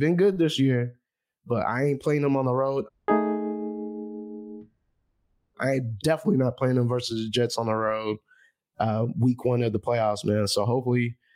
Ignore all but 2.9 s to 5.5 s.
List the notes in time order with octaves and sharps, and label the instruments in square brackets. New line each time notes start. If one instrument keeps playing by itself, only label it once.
[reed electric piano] A3 D#4 G#4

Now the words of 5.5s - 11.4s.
I ain't definitely not playing him versus the Jets on the road. Uh, week one of the playoffs, man. So hopefully,